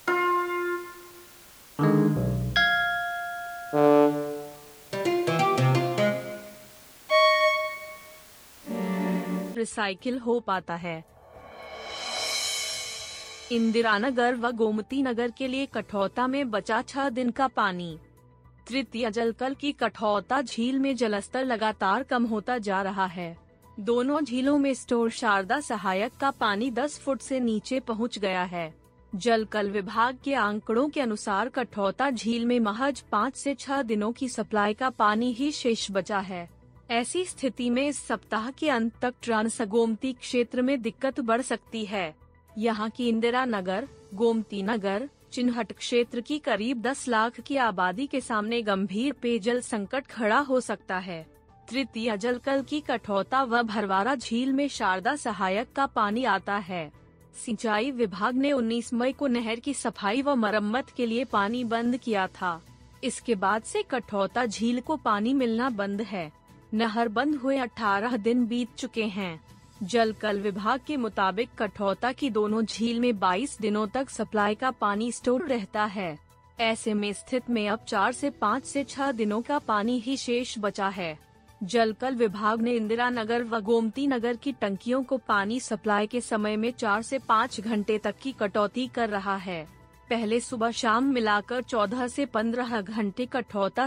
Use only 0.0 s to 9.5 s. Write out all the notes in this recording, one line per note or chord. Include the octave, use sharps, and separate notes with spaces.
F4
D3 D#3 G#3
B1
F5 G#6
D3
G3
F4
E3
G4
C3
F4
G#3
D#5 C#6
F#3 G3 A3 A#3 D4